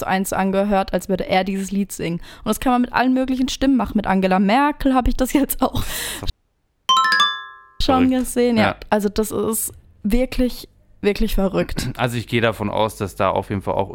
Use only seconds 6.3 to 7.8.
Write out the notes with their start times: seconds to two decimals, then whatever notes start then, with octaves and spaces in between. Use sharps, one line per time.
6.89 C6
6.97 E6
7.04 A6
7.12 G#6
7.20 D6